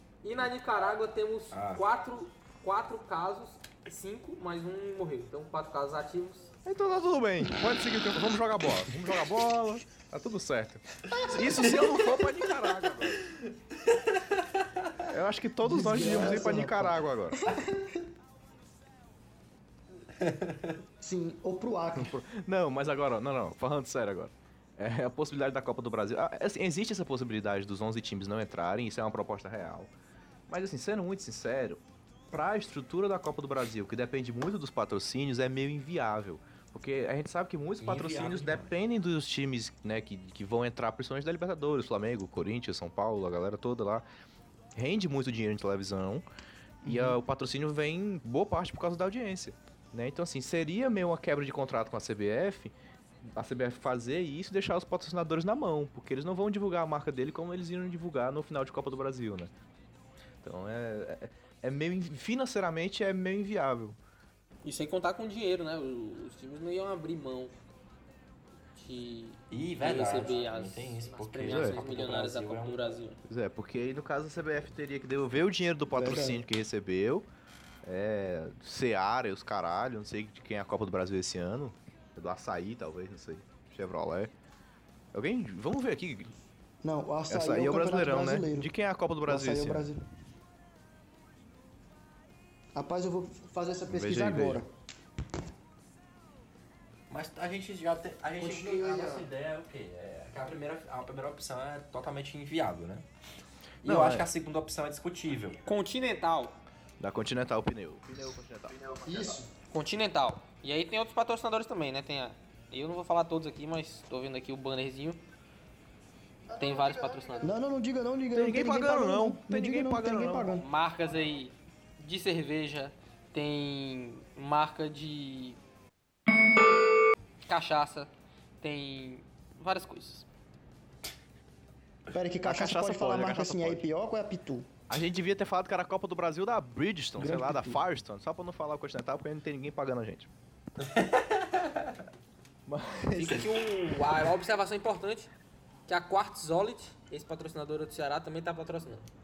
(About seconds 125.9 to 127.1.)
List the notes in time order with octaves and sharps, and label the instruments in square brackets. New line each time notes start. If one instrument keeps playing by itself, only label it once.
[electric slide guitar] A3 [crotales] C#7
[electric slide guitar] A4 B4 [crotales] D6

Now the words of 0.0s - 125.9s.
E na Nicarágua temos Ah. 4 quatro casos, 5, mas um morreu. Então 4 casos ativos. Então tá tudo bem. Pode seguir o tempo. Vamos jogar bola. Vamos jogar bola. Tá tudo certo. Isso se eu não for pra Nicarágua, velho. Eu acho que todos nós devíamos ir pra Nicarágua agora. Sim, ou pro Acre. Não, mas agora, não, não, falando sério agora. É a possibilidade da Copa do Brasil. Ah, assim, existe essa possibilidade dos 11 times não entrarem, isso é uma proposta real. Mas assim, sendo muito sincero, pra estrutura da Copa do Brasil, que depende muito dos patrocínios, é meio inviável. Porque a gente sabe que muitos Inviável patrocínios demais. dependem dos times né, que, que vão entrar, principalmente da Libertadores, Flamengo, Corinthians, São Paulo, a galera toda lá. Rende muito dinheiro em televisão. E ah, o patrocínio vem boa parte por causa da audiência. Né? Então, assim, seria meio uma quebra de contrato com a CBF a CBF fazer isso e deixar os patrocinadores na mão, porque eles não vão divulgar a marca dele como eles iam divulgar no final de Copa do Brasil, né? Então é, é, é meio. in- financeiramente é meio inviável. E sem contar com dinheiro, né? Os, times não iam abrir mão de, Ih, de verdade. receber as, tem isso, as premiações do milionárias da Copa é do Brasil. Pois é, porque aí no caso a CBF teria que devolver o dinheiro do patrocínio que recebeu. É. Seara e os caralho, não sei de quem é a Copa do Brasil esse ano. É do açaí, talvez, não sei. Chevrolet. Alguém. Vamos ver aqui. Não, o açaí, Essa aí é o Campeonato Brasileirão, brasileiro. né? De quem é a Copa do O Brasil açaí é esse o ano? Brasil. Rapaz, eu vou fazer essa pesquisa aí, veja. agora. Mas a gente já tem. A gente Continue a nossa ideia é o quê? É que a primeira, a primeira opção é totalmente inviável, né? E Não, eu é. acho que a segunda opção é discutível. Continental. Da Continental Pneu. Pneu Continental. Isso. Continental. E aí tem outros patrocinadores também, né? Tem a... Eu não vou falar todos aqui, mas tô vendo aqui o bannerzinho. Tem vários patrocinadores. Não, não, não diga não, diga Tem não. ninguém pagando, não. Tem ninguém não, pagando, tem ninguém não. pagando. Marcas aí de cerveja, tem marca de